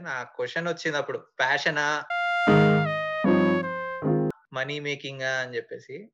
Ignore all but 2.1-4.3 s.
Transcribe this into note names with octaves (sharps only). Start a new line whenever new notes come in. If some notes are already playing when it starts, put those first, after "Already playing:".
Already playing: F5
G#2 D#3 G#3 D#4
D#5
G2 F3 C4 D#4 C#5
C5
D#3 G#3 C4 F4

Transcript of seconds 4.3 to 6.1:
మనీ మేకింగ్ అని చెప్పేసి.